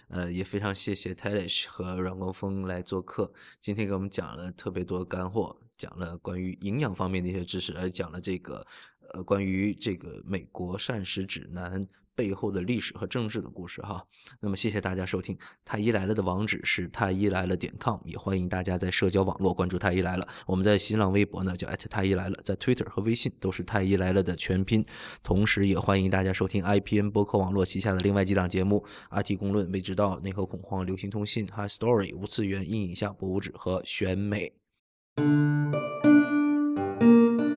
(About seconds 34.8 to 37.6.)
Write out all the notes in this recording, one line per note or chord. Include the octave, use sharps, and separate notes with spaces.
D3
D5
D4
G2
A#3
D4